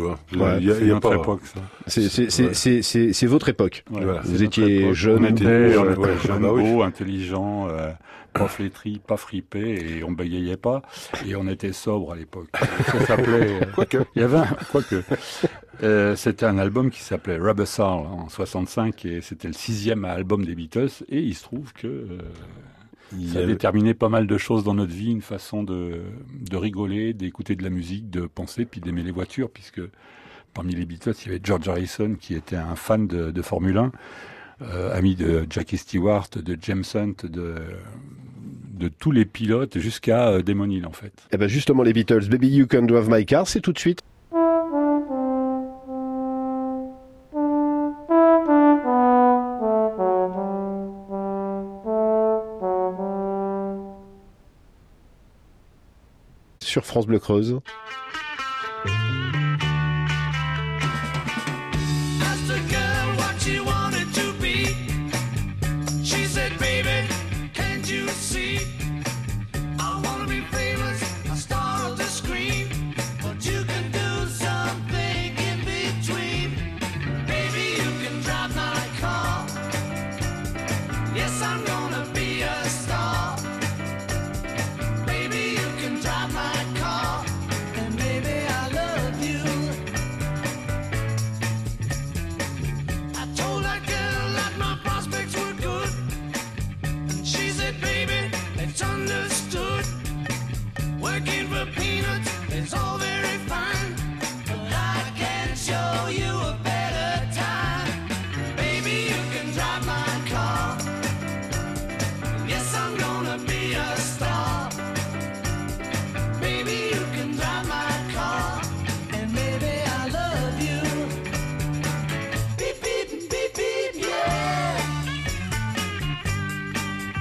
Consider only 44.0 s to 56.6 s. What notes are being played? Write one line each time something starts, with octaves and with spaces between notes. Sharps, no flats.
E4
D4
C4
C4
D4
E4
D4
B3
A3
F#3
G3
G3
A3
F#3
G3